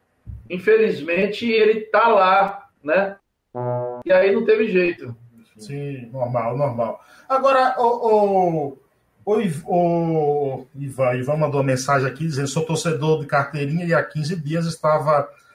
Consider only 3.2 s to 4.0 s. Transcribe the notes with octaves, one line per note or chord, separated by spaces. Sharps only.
B2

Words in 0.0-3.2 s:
infelizmente, ele está lá, né?